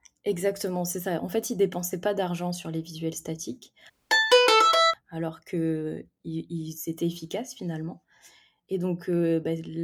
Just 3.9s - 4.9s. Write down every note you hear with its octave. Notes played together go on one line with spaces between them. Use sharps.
A5
B4
A4
E5
E5